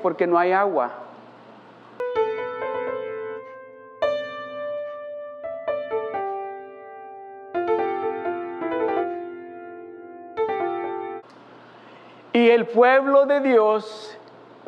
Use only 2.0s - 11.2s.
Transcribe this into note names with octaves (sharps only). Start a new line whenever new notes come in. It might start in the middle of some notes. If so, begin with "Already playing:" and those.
Already playing: B4
A4
B4
C5
B4
C5
D5
E5
D5
A4
G4
F4
A4
G4
A4
F4
E4
B4
A4
G4
F4
A4
G4
F4
G4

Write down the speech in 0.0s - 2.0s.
Porque no hay agua.